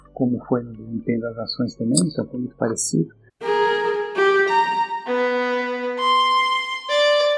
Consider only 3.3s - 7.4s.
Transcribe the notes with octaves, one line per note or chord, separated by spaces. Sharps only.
G#4 A#4
G4
A#5
B3
C6
D5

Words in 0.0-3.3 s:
como foi no desempenho das ações também, então foi muito parecido.